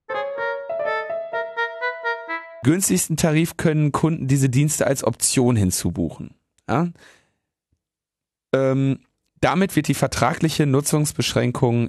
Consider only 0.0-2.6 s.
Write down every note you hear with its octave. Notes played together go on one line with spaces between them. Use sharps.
A4 C5
G#4 C#5
A#4 C#5
E5
D5
A4 D#5
E5
A#4 E5
A#4
B4
A#4
E4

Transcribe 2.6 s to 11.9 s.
günstigsten Tarif können Kunden diese Dienste als Option hinzubuchen. Ja? Ähm, damit wird die vertragliche Nutzungsbeschränkung